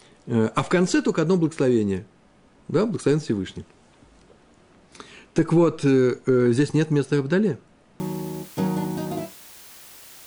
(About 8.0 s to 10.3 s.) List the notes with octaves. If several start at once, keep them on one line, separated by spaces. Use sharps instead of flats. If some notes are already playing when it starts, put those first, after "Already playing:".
Already playing: D#2 D#3 F#3
D#2 D#3 F#3 C#4
D4
D#4
F4
E4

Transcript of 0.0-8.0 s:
э, а в конце только одно благословение, да, благословен Всевышний. Так вот, здесь нет места в Абдале.